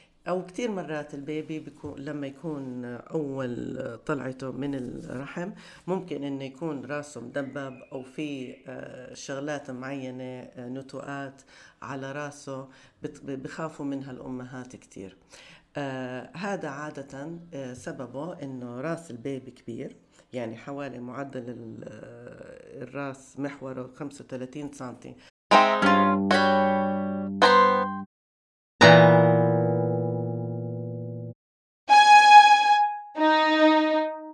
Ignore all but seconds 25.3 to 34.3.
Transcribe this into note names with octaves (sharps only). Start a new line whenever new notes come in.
G#3 C4 D#4 E5 G5 A#5
G2 C#4 F4
G3 F#4 C#5 G5 B5
B3 C5 G5 G#5 A#5 C6
A#2 E3 B3 A#5
G#5
D#4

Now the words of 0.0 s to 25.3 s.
أو كثير مرات البيبي بيكون لما يكون أول طلعته من الرحم ممكن إنه يكون راسه مدبب أو في آه، شغلات معينة آه، نتوءات على راسه بخافوا منها الأمهات كثير آه هذا عادة آه سببه إنه راس البيبي كبير يعني حوالي معدل آه، الراس محوره 35 سنتي.